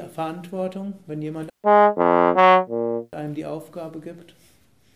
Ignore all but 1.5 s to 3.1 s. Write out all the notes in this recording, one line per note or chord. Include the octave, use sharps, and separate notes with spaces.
G#3
F2
F#3
A#2